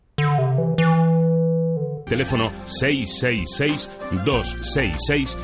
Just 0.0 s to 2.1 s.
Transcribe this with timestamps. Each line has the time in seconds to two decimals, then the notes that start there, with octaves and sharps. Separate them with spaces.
0.18 D3
0.38 C3
0.58 E3
0.78 E3
1.77 D3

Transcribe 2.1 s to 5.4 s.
teléfono 666 266